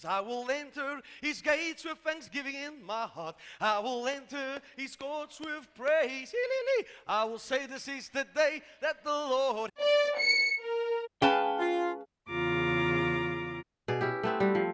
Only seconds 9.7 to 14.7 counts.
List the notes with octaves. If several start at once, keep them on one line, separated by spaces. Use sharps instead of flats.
D5
C#7
A#4
C#4 G#4 B4 F5 G5 A5
F4
E2 C#3 F4 A#5 D6
B2 G#4 D5
C#4 E4 G4
A3 B3 C4
G3 F#4
F3